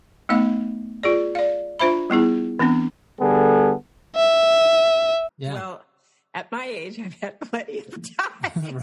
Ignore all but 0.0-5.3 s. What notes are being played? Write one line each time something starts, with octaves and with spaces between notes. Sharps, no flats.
A3 B3 D#4 F5
F4 G#4 D5
D5 F5
D4 F4 C5 E5 B5
G3 B3 E4 G#4
E3 B3 C4 D4
D3 G3 B3 G#4 A4
E5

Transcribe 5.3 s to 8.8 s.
Yeah. Well, at my age, I've had plenty of time.